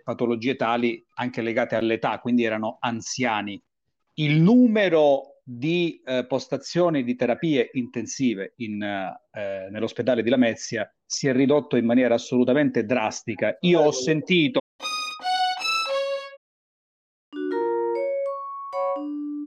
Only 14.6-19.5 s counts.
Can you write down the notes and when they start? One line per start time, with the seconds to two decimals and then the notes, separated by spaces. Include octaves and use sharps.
14.82 D#6
15.23 F#5
15.61 E6
15.91 C#5
17.33 D4 F#4
17.51 F4 A#4 A#5
17.95 C#5
18.26 C#6
18.73 C#5 F#5 B5 C#6
18.96 D4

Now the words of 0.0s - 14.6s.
patologie tali anche legate all'età, quindi erano anziani. Il numero di eh, postazioni di terapie intensive in, eh, nell'ospedale di Lamezia si è ridotto in maniera assolutamente drastica. Io ho sentito,